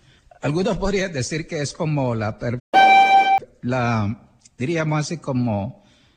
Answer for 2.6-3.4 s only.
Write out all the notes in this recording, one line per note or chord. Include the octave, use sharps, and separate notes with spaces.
G5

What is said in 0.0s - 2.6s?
Algunos podrían decir que es como la,